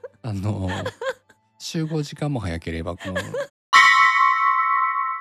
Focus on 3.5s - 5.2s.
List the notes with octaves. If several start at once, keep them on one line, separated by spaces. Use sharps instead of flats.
C6 C#6 E6 A#6 B6 C#7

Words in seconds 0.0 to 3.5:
あの集合時間も早ければこの